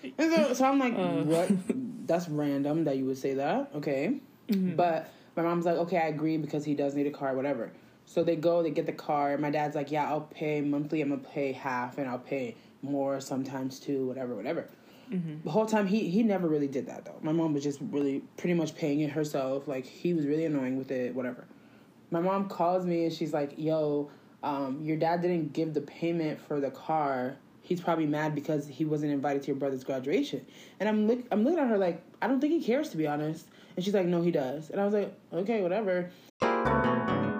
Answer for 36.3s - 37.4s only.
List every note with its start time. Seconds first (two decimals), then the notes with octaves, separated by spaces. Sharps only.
36.42 A#3 E4 F4 G4 G#4 A#4 C5 D5
36.65 C#2 A3 B3 F#4
36.84 B2 E3 C#4
37.08 G#2 C#3 F#3 D4
37.23 G#3